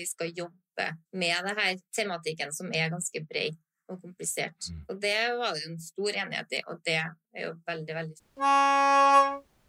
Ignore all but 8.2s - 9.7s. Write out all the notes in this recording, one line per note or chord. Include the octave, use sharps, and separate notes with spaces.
C#4 C#5